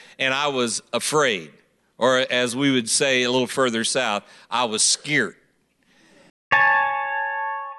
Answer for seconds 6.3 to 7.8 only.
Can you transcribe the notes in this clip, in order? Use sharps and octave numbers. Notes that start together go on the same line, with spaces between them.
C#5 G#5 A5